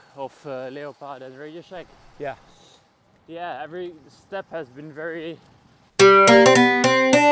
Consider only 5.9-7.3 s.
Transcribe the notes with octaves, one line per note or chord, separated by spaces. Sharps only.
G3
A#3
C4
B3
C4
D4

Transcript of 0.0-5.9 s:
of uh, Leopard and Radio Shack. Yeah. Yeah, every step has been very